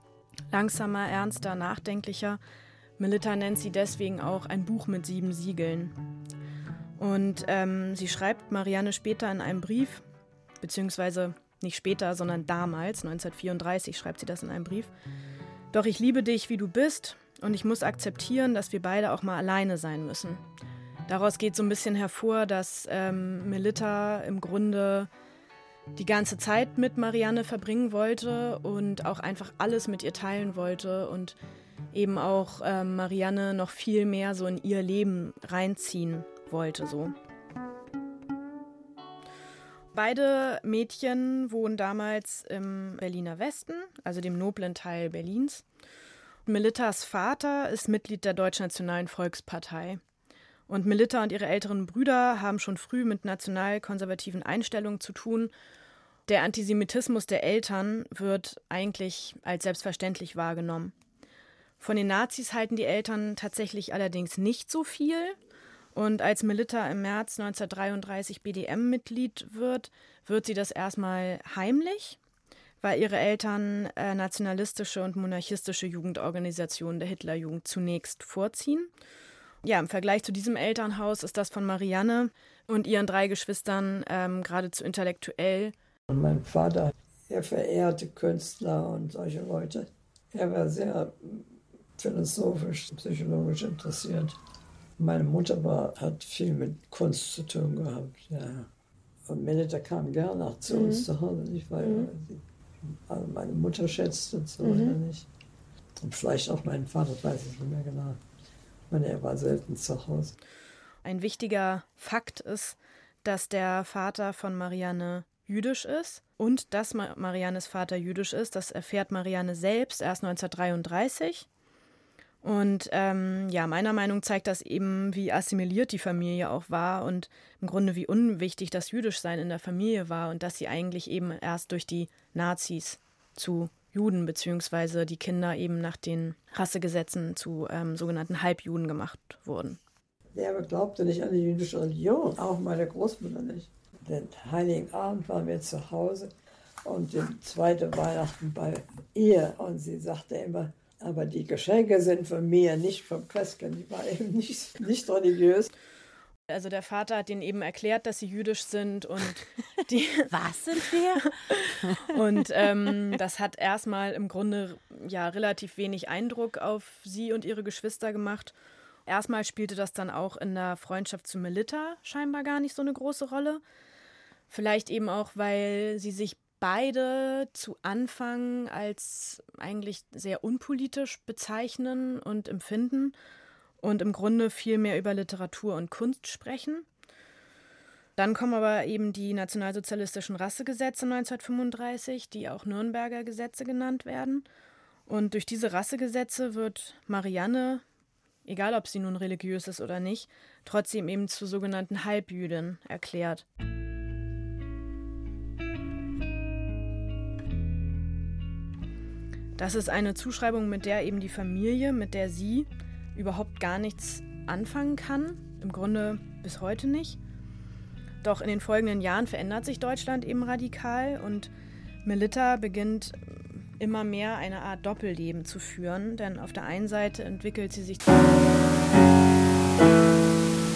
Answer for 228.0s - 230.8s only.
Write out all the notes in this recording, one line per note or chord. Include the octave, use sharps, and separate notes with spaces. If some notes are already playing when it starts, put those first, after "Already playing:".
E2 D3 F#3 C#4
F#2 C#3 F#3
E3 A3 E4 B4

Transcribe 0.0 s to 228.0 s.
langsamer, ernster, nachdenklicher. Melita nennt sie deswegen auch ein Buch mit sieben Siegeln. Und ähm, sie schreibt Marianne später in einem Brief, beziehungsweise nicht später, sondern damals, 1934, schreibt sie das in einem Brief. Doch ich liebe dich, wie du bist, und ich muss akzeptieren, dass wir beide auch mal alleine sein müssen. Daraus geht so ein bisschen hervor, dass ähm, Melita im Grunde die ganze Zeit mit Marianne verbringen wollte und auch einfach alles mit ihr teilen wollte und eben auch ähm, Marianne noch viel mehr so in ihr Leben reinziehen wollte so. Beide Mädchen wohnen damals im Berliner Westen, also dem noblen Teil Berlins. Melitas Vater ist Mitglied der Deutschnationalen Volkspartei. Und Melita und ihre älteren Brüder haben schon früh mit nationalkonservativen Einstellungen zu tun. Der Antisemitismus der Eltern wird eigentlich als selbstverständlich wahrgenommen. Von den Nazis halten die Eltern tatsächlich allerdings nicht so viel. Und als Melita im März 1933 BDM-Mitglied wird, wird sie das erstmal heimlich, weil ihre Eltern äh, nationalistische und monarchistische Jugendorganisationen der Hitlerjugend zunächst vorziehen. Ja, im Vergleich zu diesem Elternhaus ist das von Marianne und ihren drei Geschwistern ähm, geradezu intellektuell. Und mein Vater, er verehrte Künstler und solche Leute. Er war sehr philosophisch, psychologisch interessiert. Meine Mutter war, hat viel mit Kunst zu tun gehabt, ja. Und Melita kam gerne nach zu uns mhm. zu Hause, nicht, weil mhm. sie also meine Mutter schätzte und so mhm. nicht. Und vielleicht auch meinen Vater, weiß ich nicht mehr genau. Ich meine, er war selten zu Hause. Ein wichtiger Fakt ist, dass der Vater von Marianne jüdisch ist und dass Mariannes Vater jüdisch ist. Das erfährt Marianne selbst erst 1933. Und ähm, ja, meiner Meinung zeigt das eben, wie assimiliert die Familie auch war und im Grunde wie unwichtig das Jüdischsein in der Familie war und dass sie eigentlich eben erst durch die Nazis zu Juden beziehungsweise die Kinder eben nach den Rassegesetzen zu ähm, sogenannten Halbjuden gemacht wurden. Der glaubte nicht an die jüdische Religion, auch meine Großmutter nicht. Den Heiligen Abend waren wir zu Hause und den zweiten Weihnachten bei ihr und sie sagte immer, aber die Geschenke sind von mir, nicht vom Christkind. Ich war eben nicht, nicht religiös. Also der Vater hat ihnen eben erklärt, dass sie jüdisch sind und die. Was sind wir? und ähm, das hat erstmal im Grunde ja relativ wenig Eindruck auf sie und ihre Geschwister gemacht. Erstmal spielte das dann auch in der Freundschaft zu Melitta scheinbar gar nicht so eine große Rolle. Vielleicht eben auch, weil sie sich beide zu Anfang als eigentlich sehr unpolitisch bezeichnen und empfinden und im Grunde viel mehr über Literatur und Kunst sprechen. Dann kommen aber eben die nationalsozialistischen Rassegesetze 1935, die auch Nürnberger Gesetze genannt werden. Und durch diese Rassegesetze wird Marianne, egal ob sie nun religiös ist oder nicht, trotzdem eben zur sogenannten Halbjüdin erklärt. Das ist eine Zuschreibung, mit der eben die Familie, mit der sie überhaupt gar nichts anfangen kann. Im Grunde bis heute nicht. Doch in den folgenden Jahren verändert sich Deutschland eben radikal und Melitta beginnt immer mehr eine Art Doppelleben zu führen, denn auf der einen Seite entwickelt sie sich